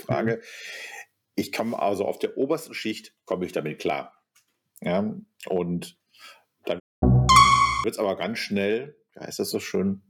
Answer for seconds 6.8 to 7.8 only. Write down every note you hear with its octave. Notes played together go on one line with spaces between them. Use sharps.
C2 B2
C6
C#6